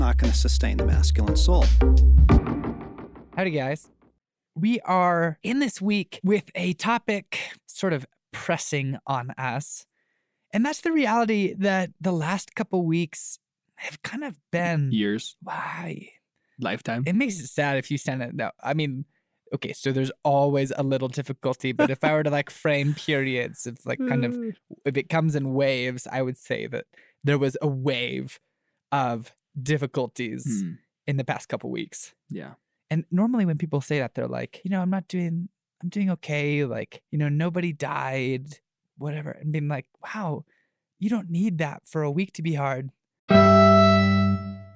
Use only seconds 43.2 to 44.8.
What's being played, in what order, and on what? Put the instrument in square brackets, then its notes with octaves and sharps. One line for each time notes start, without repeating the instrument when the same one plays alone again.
[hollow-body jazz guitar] G2 G3 [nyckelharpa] E5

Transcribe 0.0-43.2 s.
not going to sustain the masculine soul. Howdy, guys. We are in this week with a topic sort of pressing on us. And that's the reality that the last couple weeks have kind of been years. Why? Lifetime. It makes it sad if you send it. No, I mean, okay, so there's always a little difficulty, but if I were to like frame periods, it's like kind of if it comes in waves, I would say that there was a wave of difficulties Hmm. in the past couple weeks. Yeah. And normally when people say that, they're like, you know, I'm not doing, I'm doing okay. Like, you know, nobody died, whatever. And being like, wow, you don't need that for a week to be hard.